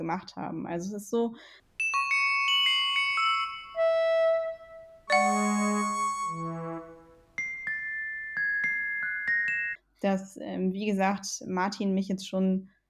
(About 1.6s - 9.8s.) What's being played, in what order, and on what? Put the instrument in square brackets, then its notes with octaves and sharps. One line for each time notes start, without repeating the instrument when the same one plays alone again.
[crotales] E7
C#6
C#7
F#7
C7
C#7
E6
[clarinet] E5
[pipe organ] G#3 [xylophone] D5 F#5 [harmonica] C#6
[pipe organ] E3
[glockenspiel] C7
A6
G#6
C7
F#6
A#6
E7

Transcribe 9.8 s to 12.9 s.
dass, ähm, wie gesagt, Martin mich jetzt schon